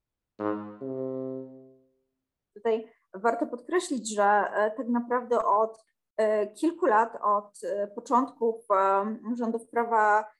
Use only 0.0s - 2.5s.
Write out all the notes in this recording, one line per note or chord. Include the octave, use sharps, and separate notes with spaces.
G#2
C3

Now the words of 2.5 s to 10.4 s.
Tutaj warto podkreślić, że tak naprawdę od kilku lat, od początków rządów Prawa